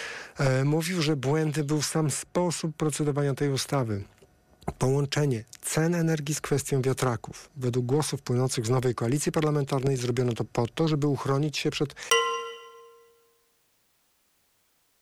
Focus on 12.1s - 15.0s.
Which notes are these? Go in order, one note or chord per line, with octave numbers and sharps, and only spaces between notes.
A#4 C6 B6 F7